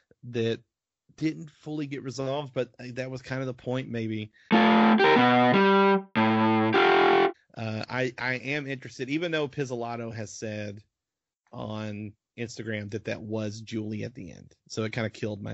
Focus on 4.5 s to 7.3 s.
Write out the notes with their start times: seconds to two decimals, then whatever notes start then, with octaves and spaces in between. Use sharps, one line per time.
4.52 A3 F4
5.00 G4 A#4
5.16 B2 B3
5.53 G3
6.17 A2
6.74 F4 G4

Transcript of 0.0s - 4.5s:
that didn't fully get resolved, but that was kind of the point maybe.